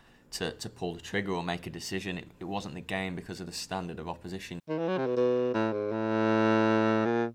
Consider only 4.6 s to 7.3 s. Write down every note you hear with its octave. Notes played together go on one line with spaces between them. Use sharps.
D#3
E3
F#3
C3
B2
B2
A2
G#2
A2
A#2